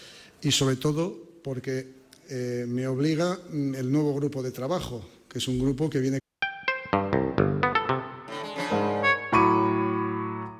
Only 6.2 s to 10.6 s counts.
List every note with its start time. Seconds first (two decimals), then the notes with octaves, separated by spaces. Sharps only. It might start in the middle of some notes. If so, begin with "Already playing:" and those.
6.42 G5
6.68 C5
6.93 G2
7.13 C2
7.38 G1
7.63 B3
7.75 A4
7.89 C3
8.28 A2 D3
8.43 G#3
8.56 C#3 F3 D4
8.70 G#2 A#4
9.03 C#5
9.32 A2 F#3 B5 C#6 D6 D#7